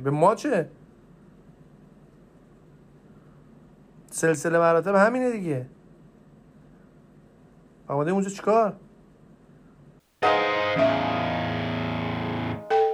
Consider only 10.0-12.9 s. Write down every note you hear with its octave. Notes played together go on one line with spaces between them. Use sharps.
G#3 D#4 B4 C5 D#5 F5 F#5
E2 A2 C#4 E5
A4 G5